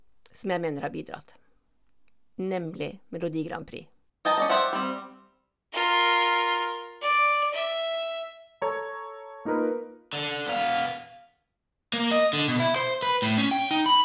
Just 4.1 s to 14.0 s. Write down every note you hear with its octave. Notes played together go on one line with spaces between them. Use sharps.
D#5 G5 A5 A#5
C#4 D5 D#5
G4 C5 D5 E5 F#5
G3 C4
F4 A#4
D5
E5
A4 C#5 A#5
A#3 D#4 F4 A#4 B4
D3
B3 F5
A#3
D#5
D3
B2
E4
C5
B4
A2
C#4
G5
D#4
B5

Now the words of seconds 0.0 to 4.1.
som jeg mener har bidratt, nemlig Melodi Grand Prix.